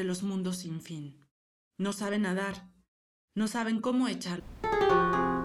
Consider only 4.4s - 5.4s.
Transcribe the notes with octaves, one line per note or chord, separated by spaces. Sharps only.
A4
G#4
G4
F3 F#4
C3 G#4